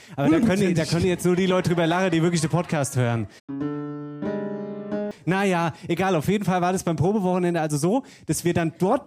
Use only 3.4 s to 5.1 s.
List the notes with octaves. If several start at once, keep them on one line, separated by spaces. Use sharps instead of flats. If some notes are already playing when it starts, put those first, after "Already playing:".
C#3
D3
G3
G#3
G#3